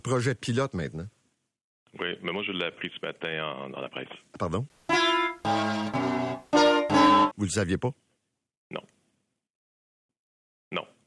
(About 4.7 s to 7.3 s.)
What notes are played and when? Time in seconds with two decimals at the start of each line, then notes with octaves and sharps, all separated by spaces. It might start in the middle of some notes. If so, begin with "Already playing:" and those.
4.89 E4 F4
5.45 G#2
5.93 F#2 B2
6.53 D4 F4 A#4
6.90 G2 A3 C#4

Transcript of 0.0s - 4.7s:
projet pilote maintenant? Oui, mais moi je l'ai appris ce matin en- dans la presse. Pardon?